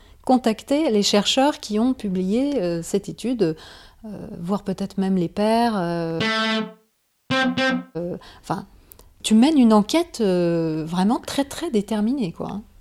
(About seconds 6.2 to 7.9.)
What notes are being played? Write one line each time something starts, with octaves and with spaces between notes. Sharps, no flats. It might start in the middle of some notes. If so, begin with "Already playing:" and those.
A3
C4
C4